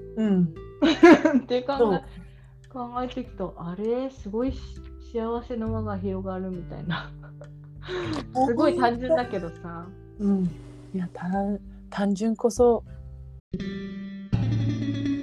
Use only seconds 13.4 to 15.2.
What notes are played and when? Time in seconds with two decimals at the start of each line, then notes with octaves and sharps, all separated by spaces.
13.54 F#3
13.60 G3
14.33 A2 F#3
14.42 C4
14.51 D4
14.60 C#4
14.69 D4
14.82 C#4
14.94 C#4
15.05 C#4